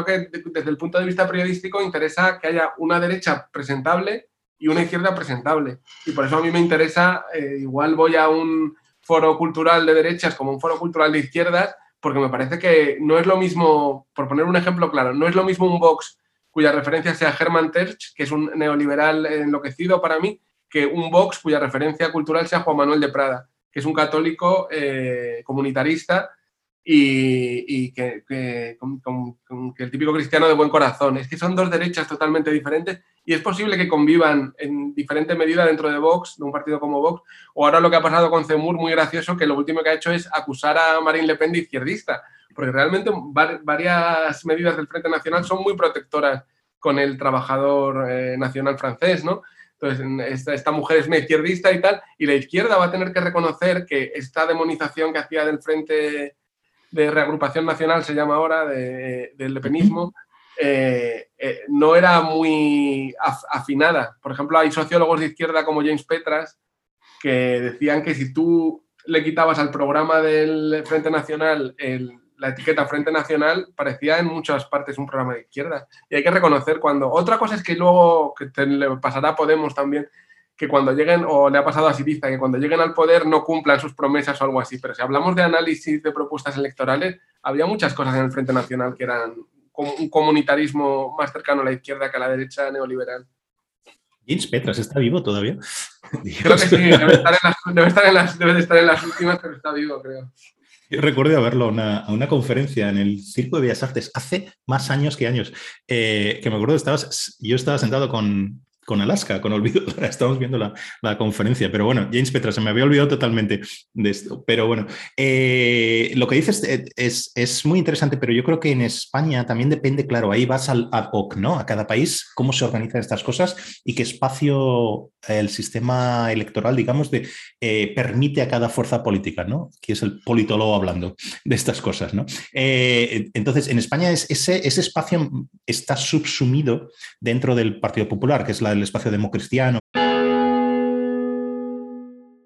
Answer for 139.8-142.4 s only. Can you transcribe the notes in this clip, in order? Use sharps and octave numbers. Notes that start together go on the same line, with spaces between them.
B3 G#4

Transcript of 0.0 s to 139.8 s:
que desde el punto de vista periodístico, interesa que haya una derecha presentable y una izquierda presentable. Y por eso a mí me interesa, eh, igual voy a un, foro cultural de derechas como un foro cultural de izquierdas, porque me parece que no es lo mismo, por poner un ejemplo claro, no es lo mismo un Vox cuya referencia sea Hermann Terch, que es un neoliberal enloquecido para mí, que un Vox cuya referencia cultural sea Juan Manuel de Prada, que es un católico eh, comunitarista y, que, el típico cristiano de buen corazón. Es que son dos derechas totalmente diferentes y es posible que convivan en diferente medida dentro de Vox, de un partido como Vox, o ahora lo que ha pasado con Cemur, muy gracioso, que lo último que ha hecho es acusar a Marine Le Pen de izquierdista, porque realmente varias medidas del Frente Nacional son muy protectoras con el trabajador eh, nacional francés, ¿no? Entonces, esta, mujer es una izquierdista y tal, y la izquierda va a tener que reconocer que esta demonización que hacía del Frente de Reagrupación Nacional, se llama ahora, del lepenismo, eh, eh, no era muy afinada. Por ejemplo, hay sociólogos de izquierda como James Petras que decían que si tú le quitabas al programa del Frente Nacional la etiqueta Frente Nacional, parecía en muchas partes un programa de izquierda. Y hay que reconocer cuando... Otra cosa es que luego, que le pasará a Podemos también, que cuando lleguen, o le ha pasado a Siriza, que cuando lleguen al poder no cumplan sus promesas o algo así. Pero si hablamos de análisis de propuestas electorales, había muchas cosas en el Frente Nacional que eran un comunitarismo más cercano a la izquierda que a la derecha neoliberal. James Petras está vivo todavía. Creo que sí, debe estar, en las, debe estar en las, últimas, pero está vivo, creo. Yo recuerdo verlo a una, conferencia en el Circo de Bellas Artes hace más años que años. Eh, que me acuerdo, estabas, yo estaba sentado con, con Alaska, con olvido, estamos viendo la, conferencia, pero bueno, James Petra, se me había olvidado totalmente de esto, pero bueno, eh, lo que dices eh, es, muy interesante, pero yo creo que en España también depende, claro, ahí vas al ad hoc, ¿no? A cada país, cómo se organizan estas cosas y qué espacio el sistema electoral, digamos, de, eh, permite a cada fuerza política, ¿no? Que es el politólogo hablando de estas cosas, ¿no? entonces, en España ese, ese espacio está subsumido dentro del Partido Popular, que es la el espacio democristiano,